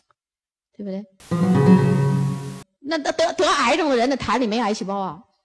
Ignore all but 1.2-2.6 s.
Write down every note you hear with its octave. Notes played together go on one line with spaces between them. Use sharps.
F3
F#3
C#3
F#3
C#3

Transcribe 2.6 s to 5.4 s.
那得得得癌症的人，那痰里没癌细胞啊？